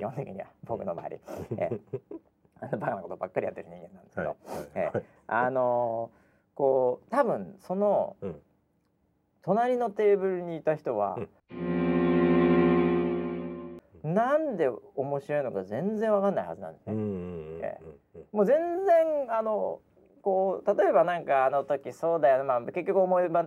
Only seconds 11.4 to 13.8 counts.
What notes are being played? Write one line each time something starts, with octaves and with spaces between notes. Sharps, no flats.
E2 F3 C4